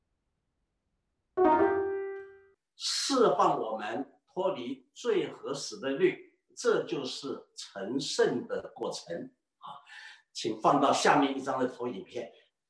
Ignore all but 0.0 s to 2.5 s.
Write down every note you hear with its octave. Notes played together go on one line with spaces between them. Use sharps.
F#4
D#4
F4
G4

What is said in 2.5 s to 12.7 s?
释放我们脱离最合适的律，这就是成圣的过程啊。请放到下面一张的投影片，